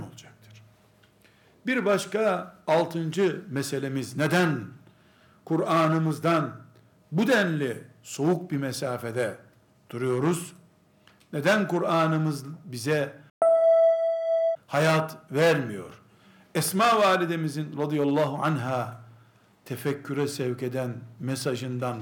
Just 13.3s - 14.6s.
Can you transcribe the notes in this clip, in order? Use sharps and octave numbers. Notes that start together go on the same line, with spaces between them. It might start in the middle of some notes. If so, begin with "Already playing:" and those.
E5